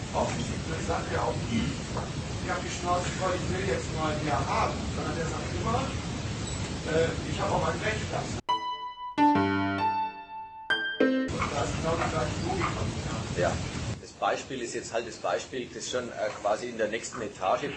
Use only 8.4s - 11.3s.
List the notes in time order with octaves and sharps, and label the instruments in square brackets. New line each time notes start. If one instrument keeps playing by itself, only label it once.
[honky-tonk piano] B5
D4
G2
A5
G6
C4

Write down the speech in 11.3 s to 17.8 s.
Und da ist genau die gleiche Logik von Ja, das Beispiel ist jetzt halt das Beispiel, das schon äh, quasi in der nächsten Etage